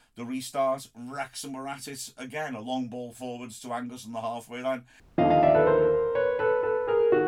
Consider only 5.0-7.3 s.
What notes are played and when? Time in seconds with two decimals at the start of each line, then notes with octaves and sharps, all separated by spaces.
5.18 D#2 D3 F3 D#5 F5
5.30 D#5 F5
5.43 D5 E5
5.54 A4 B4
5.67 A#4 C5
6.15 B4 C#5
6.39 A4 B4
6.63 A4 B4
6.87 G#4 A#4
7.12 D#3 F#4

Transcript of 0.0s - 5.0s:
the restart, Wrexham were at it again. A long ball forwards to Angus on the halfway line.